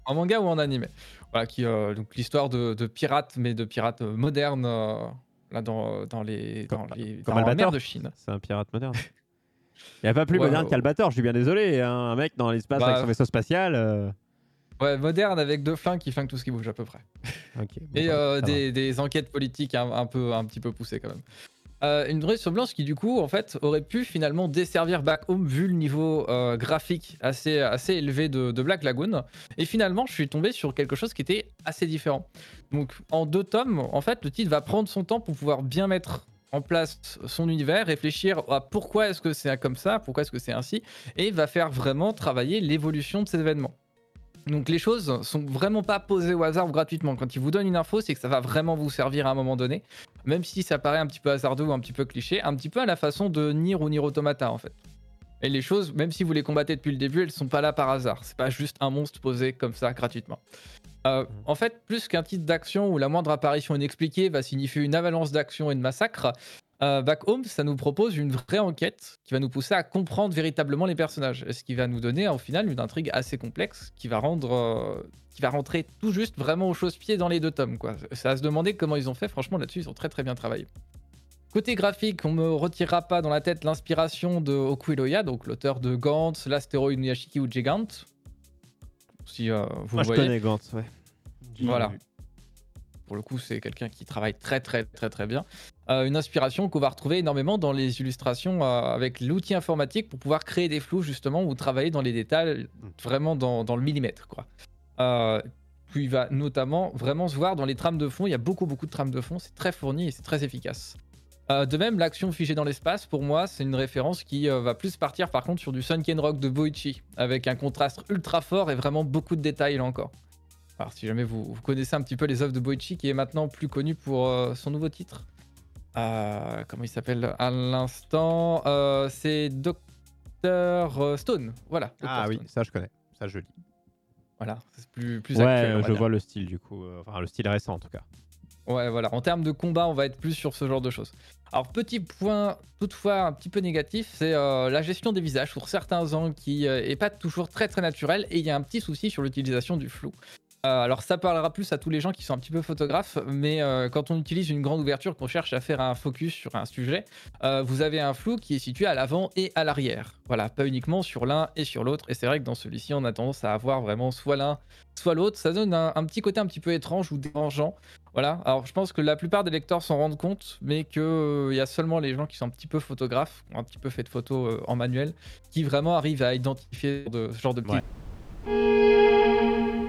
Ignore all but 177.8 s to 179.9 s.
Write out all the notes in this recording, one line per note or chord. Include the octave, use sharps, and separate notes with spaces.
A#3 G#4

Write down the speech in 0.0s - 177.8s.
en manga ou en animé. Voilà, qui euh, donc l'histoire de, de pirates, mais de pirates euh, modernes, euh, là, dans, dans les, dans Comme- les comme dans la mer Albator. de Chine. C'est un pirate moderne. Il n'y a pas plus Ouais, moderne ouais. qu'Albator, je suis bien désolé. hein. Un mec dans l'espace Bah, avec son vaisseau spatial. euh, Ouais, moderne avec deux flingues qui flinguent tout ce qui bouge à peu près. ok, bon, Et bah, euh, des, des enquêtes politiques un, un peu, un petit peu poussées quand même. Euh, une ressemblance qui du coup en fait aurait pu finalement desservir Back Home vu le niveau euh, graphique assez, assez élevé de, de Black Lagoon. Et finalement je suis tombé sur quelque chose qui était assez différent. Donc en deux tomes, en fait le titre va prendre son temps pour pouvoir bien mettre en place son univers, réfléchir à pourquoi est-ce que c'est comme ça, pourquoi est-ce que c'est ainsi, et va faire vraiment travailler l'évolution de ces événements. Donc les choses sont vraiment pas posées au hasard ou gratuitement. Quand il vous donne une info, c'est que ça va vraiment vous servir à un moment donné, même si ça paraît un petit peu hasardeux ou un petit peu cliché, un petit peu à la façon de Nier ou Nier Automata en fait. Et les choses, même si vous les combattez depuis le début, elles sont pas là par hasard. C'est pas juste un monstre posé comme ça gratuitement. Euh, en fait, plus qu'un titre d'action où la moindre apparition inexpliquée va signifier une avalanche d'action et de massacre, euh, Back Home, ça nous propose une vraie enquête qui va nous pousser à comprendre véritablement les personnages, et ce qui va nous donner au final une intrigue assez complexe qui va rendre, euh, qui va rentrer tout juste vraiment au chausse-pied dans les deux tomes. Quoi. C'est à se demander comment ils ont fait. Franchement, là-dessus, ils ont très très bien travaillé. Côté graphique, on me retirera pas dans la tête l'inspiration de Okuiloya, donc l'auteur de Gantz, l'astéroïde Miyashiki ou Gigant. Si euh, vous Moi, je voyez. connais Gantz, ouais. Voilà. Pour le coup, c'est quelqu'un qui travaille très très très très bien. Euh, une inspiration qu'on va retrouver énormément dans les illustrations euh, avec l'outil informatique pour pouvoir créer des flous justement ou travailler dans les détails vraiment dans, dans le millimètre. Quoi. Euh, puis il va notamment vraiment se voir dans les trames de fond. Il y a beaucoup beaucoup de trames de fond. C'est très fourni et c'est très efficace. Euh, de même, l'action figée dans l'espace, pour moi, c'est une référence qui euh, va plus partir par contre sur du Sunken Rock de Boichi, avec un contraste ultra fort et vraiment beaucoup de détails là encore. Alors, si jamais vous, vous connaissez un petit peu les œuvres de Boichi, qui est maintenant plus connu pour euh, son nouveau titre, Euh, comment il s'appelle à l'instant Euh, C'est Docteur Stone. Voilà. Dr. Ah oui, ça je connais. Ça je lis. Voilà, c'est plus, plus ouais, actuel. je vois le style du coup. Enfin, le style récent en tout cas. Ouais, voilà. En termes de combat, on va être plus sur ce genre de choses. Alors, petit point, toutefois, un petit peu négatif, c'est euh, la gestion des visages pour certains angles qui euh, est pas toujours très très naturelle et il y a un petit souci sur l'utilisation du flou. Euh, alors, ça parlera plus à tous les gens qui sont un petit peu photographes, mais euh, quand on utilise une grande ouverture, qu'on cherche à faire un focus sur un sujet, euh, vous avez un flou qui est situé à l'avant et à l'arrière. Voilà, pas uniquement sur l'un et sur l'autre. Et c'est vrai que dans celui-ci, on a tendance à avoir vraiment soit l'un, soit l'autre. Ça donne un, un petit côté un petit peu étrange ou dérangeant. Voilà, alors je pense que la plupart des lecteurs s'en rendent compte, mais qu'il y a seulement les gens qui sont un petit peu photographes, qui ont un petit peu fait de photos en manuel, qui vraiment arrivent à identifier de, ce genre de petits Ouais.